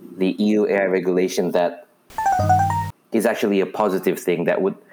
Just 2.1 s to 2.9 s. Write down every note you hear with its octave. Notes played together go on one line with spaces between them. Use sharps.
A5
G5
F#5
G2 D#3 D#5
F#5
G5
A#5